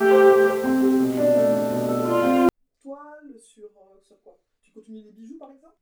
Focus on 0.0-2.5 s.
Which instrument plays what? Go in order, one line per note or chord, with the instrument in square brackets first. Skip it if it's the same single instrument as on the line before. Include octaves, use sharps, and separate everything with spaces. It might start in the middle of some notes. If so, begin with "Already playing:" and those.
Already playing: [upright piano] A3 [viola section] G4
[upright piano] C5
A3
C5
C4
G4
B2
D4
A3
D4
B2
A4
[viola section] F4 [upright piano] D5
[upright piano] C4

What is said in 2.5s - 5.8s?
toile, sur, euh, sur quoi? Tu continues les bijoux par exemple?